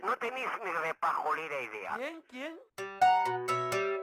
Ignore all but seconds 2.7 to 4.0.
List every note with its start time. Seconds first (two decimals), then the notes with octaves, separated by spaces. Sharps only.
2.78 G3
3.02 G3 F#5 A#5
3.25 B2
3.48 B2 C#5 E5
3.72 G3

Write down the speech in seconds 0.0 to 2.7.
No tenéis ni repajolera idea. ¿Quién? ¿Quién?